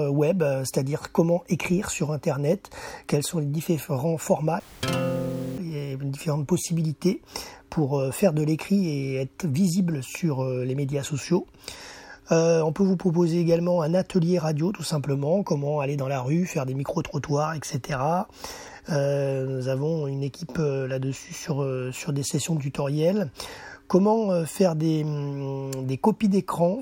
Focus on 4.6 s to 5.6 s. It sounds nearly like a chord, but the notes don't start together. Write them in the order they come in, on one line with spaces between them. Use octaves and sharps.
C3 F3 B3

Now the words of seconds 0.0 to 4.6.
web, c'est-à-dire comment écrire sur Internet, quels sont les différents formats,